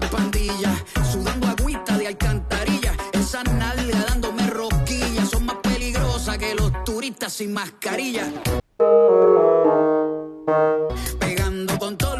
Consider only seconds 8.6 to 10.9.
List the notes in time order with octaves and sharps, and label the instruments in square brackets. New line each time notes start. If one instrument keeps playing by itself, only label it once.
[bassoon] G#3 [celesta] A#4
[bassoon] F#3
[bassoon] F#3 [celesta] G#4
[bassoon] E3
[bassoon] D#3 [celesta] D#4
[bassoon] D#3